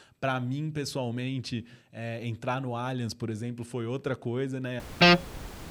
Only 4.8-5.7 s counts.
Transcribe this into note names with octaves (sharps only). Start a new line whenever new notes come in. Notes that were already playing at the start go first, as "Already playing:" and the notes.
F3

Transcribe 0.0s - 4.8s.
Para mim, pessoalmente, é, entrar no Allianz, por exemplo, foi outra coisa, né?